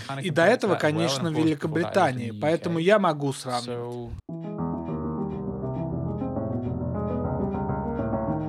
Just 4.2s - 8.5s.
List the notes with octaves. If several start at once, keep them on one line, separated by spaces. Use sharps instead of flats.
E3
G#3
E2
E3
D#2
D#2
G3
C2
C2
C3
E3
F1
G#3
C4
A2
B2
F1
F1
G#3
B3
C#2
G3
C#2
C#2
A#3
A2
A2
D#3